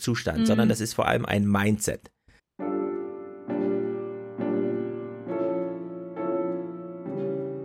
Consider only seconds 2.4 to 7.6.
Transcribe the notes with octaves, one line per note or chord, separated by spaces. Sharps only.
G3 D4 F4 A4
A#2 G3 D4
A#2 G3 D4
F3 C#4 E4 A4
F3 C#4 E4 A4
C#3 E3 G3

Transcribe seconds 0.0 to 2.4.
Zustand, mhm. sondern das ist vor allem ein Mindset.